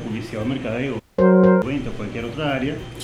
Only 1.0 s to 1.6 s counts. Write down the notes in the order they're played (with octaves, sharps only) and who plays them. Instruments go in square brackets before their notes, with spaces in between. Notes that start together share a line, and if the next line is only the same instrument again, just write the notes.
[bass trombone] F#3 [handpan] A#4 C5
[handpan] A#4 C5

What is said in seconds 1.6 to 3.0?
venta o cualquier otra área,